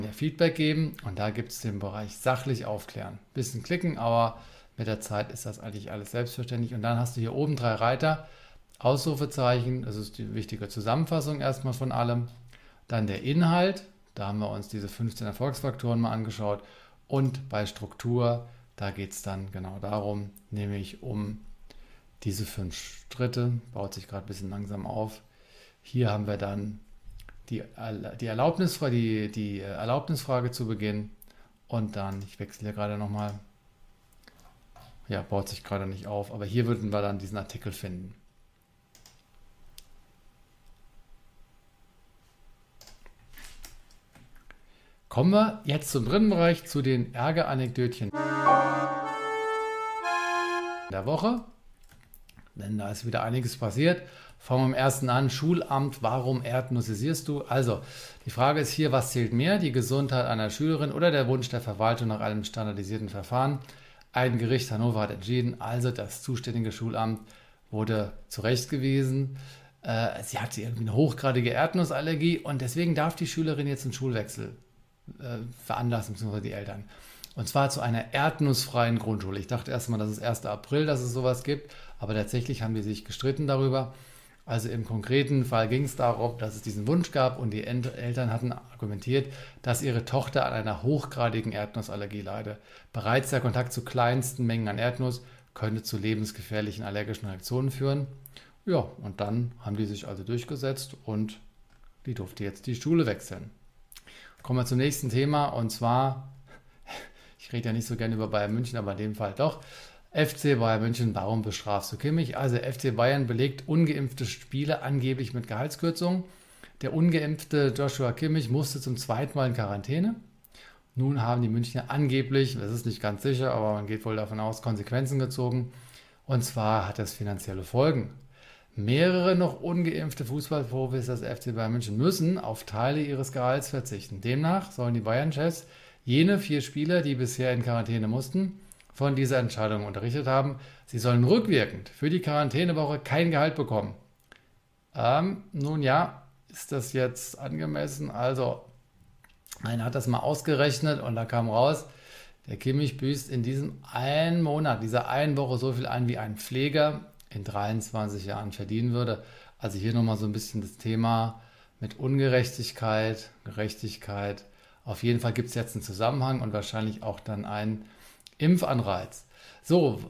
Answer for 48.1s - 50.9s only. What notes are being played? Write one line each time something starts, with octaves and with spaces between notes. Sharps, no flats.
C#3 D4 D#4
C#5 G5 C#6
A4
F4 G#5